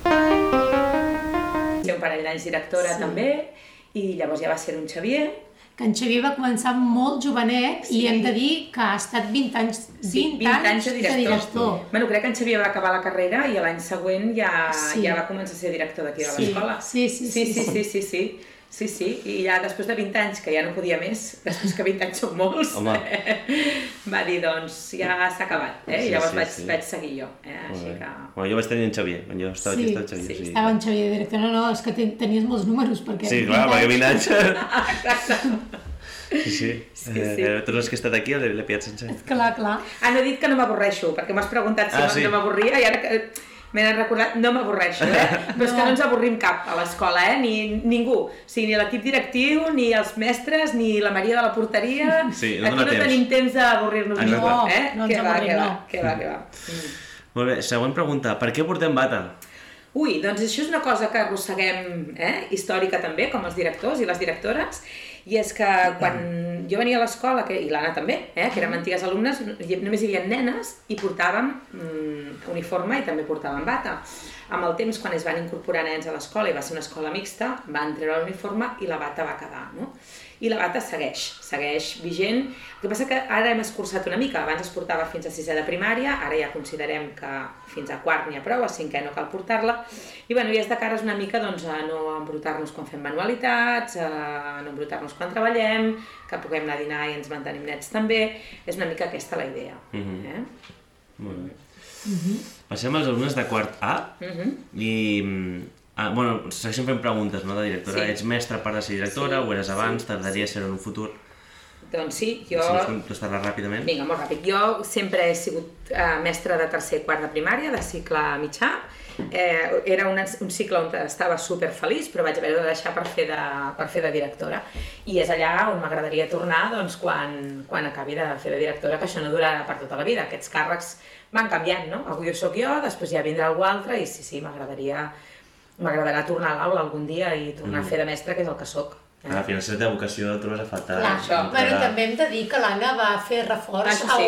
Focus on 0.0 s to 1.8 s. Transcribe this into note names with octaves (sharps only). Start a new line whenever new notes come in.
F4
D#4
G4
C4
C#4
D#4
D#4
F4
D#4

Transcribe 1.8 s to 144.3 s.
ser un parell d'anys directora sí. també, i llavors ja va ser un Xavier, que en Xavier va començar molt jovenet sí. i hem de dir que ha estat 20 anys, 20, sí, 20 anys, anys de director. de director. Bueno, crec que en Xavier va acabar la carrera i l'any següent ja, sí. ja va començar a ser director d'aquí de sí. l'escola. Sí sí sí, sí, sí, sí, sí, sí. Sí, sí, i ja després de 20 anys, que ja no podia més, després que 20 anys són molts, Home. va dir, doncs, ja s'ha acabat, eh? Sí, I llavors sí, vaig, sí. vaig seguir jo, eh? Així que... Bueno, jo vaig tenir en Xavier, quan jo estava sí, aquí estava en Xavier. Sí, sí. estava en Xavier director, no, no, és que tenies molts números, perquè... Sí, clar, perquè 20 anys... Exacte. Sí, sí. sí, sí. Eh, tots els que he estat aquí l'he pillat sense. Clar, clar. Ah, no he dit que no m'avorreixo, perquè m'has preguntat si ah, sí. no m'avorria i ara que m'he recordat, no m'avorreixo, eh? Però és que no ens avorrim cap a l'escola, eh? Ni, ningú. O sigui, ni l'equip directiu, ni els mestres, ni la Maria de la porteria. Sí, no Aquí no temps. tenim temps d'avorrir-nos ningú, no, eh? No ens que va, avorrim, que no. Va, que va, que va. Mm. Molt bé, següent pregunta. Per què portem bata? Ui, doncs això és una cosa que arrosseguem eh? històrica també, com els directors i les directores, i és que quan jo venia a l'escola, i l'Anna també, eh? que érem antigues alumnes, només hi havia nenes i portàvem mm, uniforme i també portàvem bata. Amb el temps, quan es van incorporar nens a l'escola i va ser una escola mixta, van treure l'uniforme i la bata va quedar. No? I la bata segueix, segueix vigent. El que passa que ara hem escurçat una mica, abans es portava fins a sisè de primària, ara ja considerem que fins a quart n'hi ha prou, a cinquè no cal portar-la, i bueno, ja és de cares una mica doncs, a no embrutar-nos quan fem manualitats, a no embrutar-nos quan treballem, que puguem anar a dinar i ens mantenim nets també, és una mica aquesta la idea. Mm -hmm. eh? Molt bé. Mm -hmm. Passem als alumnes de quart A mm -hmm. i Ah, bueno, segueixen fent preguntes, no, de directora. Sí. Ets mestra per de ser directora, sí, ho eres abans, sí, t'agradaria sí. ser en un futur? Doncs sí, jo... Si vols contestar-la ràpidament. Vinga, molt ràpid. Jo sempre he sigut eh, mestra de tercer i quart de primària, de cicle mitjà. Eh, era un, un cicle on estava super feliç, però vaig haver de deixar per fer de, per fer de directora. I és allà on m'agradaria tornar doncs, quan, quan acabi de fer de directora, que això no durarà per tota la vida. Aquests càrrecs van canviant, no? Avui ho sóc jo, després ja vindrà algú altre i sí, sí, m'agradaria m'agradarà tornar a l'aula algun dia i tornar Mm. a fer de mestre, que és el que sóc. Eh? Al final, si la teva vocació la trobes a faltar. Clar, això. bueno, i també hem de dir que l'Anna va fer reforç Això sí.